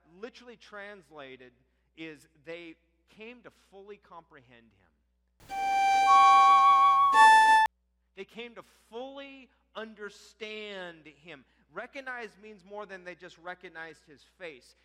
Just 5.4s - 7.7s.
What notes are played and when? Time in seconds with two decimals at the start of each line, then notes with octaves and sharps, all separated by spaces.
5.55 G5
6.08 C#6
7.13 A5